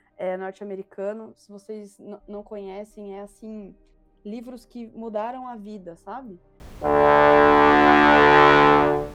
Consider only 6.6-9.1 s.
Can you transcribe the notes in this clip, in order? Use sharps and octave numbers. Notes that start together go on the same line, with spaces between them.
D2 D3